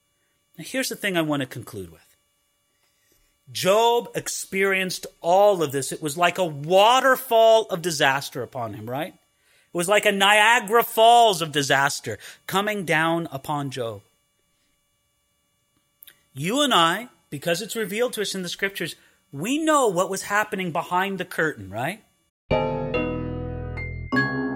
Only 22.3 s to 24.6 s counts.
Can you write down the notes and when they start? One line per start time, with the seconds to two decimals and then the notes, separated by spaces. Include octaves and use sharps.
22.51 D#1 D3 B3 A4 C5 D#5 G#5
22.94 E1 B3 D#4 B4
23.77 C7
24.12 C#2 C3 C#6 G#6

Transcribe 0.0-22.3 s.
Now, here's the thing I want to conclude with Job experienced all of this. It was like a waterfall of disaster upon him, right? It was like a Niagara Falls of disaster coming down upon Job. You and I, because it's revealed to us in the scriptures, we know what was happening behind the curtain, right?